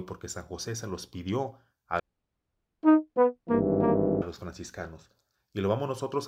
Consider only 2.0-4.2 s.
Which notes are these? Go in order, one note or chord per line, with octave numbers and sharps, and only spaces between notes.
D#4
B3
G#1 G2 E3 A#3
A#3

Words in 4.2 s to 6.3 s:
los franciscanos. Y lo vamos nosotros